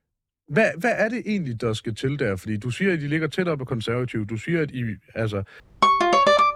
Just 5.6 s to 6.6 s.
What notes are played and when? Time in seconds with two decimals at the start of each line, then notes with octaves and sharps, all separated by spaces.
5.82 C#6
6.00 F4
6.13 C#5
6.27 D5
6.39 D6